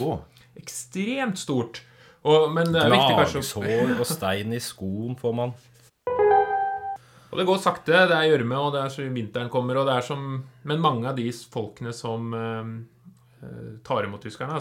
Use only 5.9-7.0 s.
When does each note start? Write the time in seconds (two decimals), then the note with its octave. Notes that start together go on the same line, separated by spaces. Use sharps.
6.07 B4
6.19 G#4
6.31 G5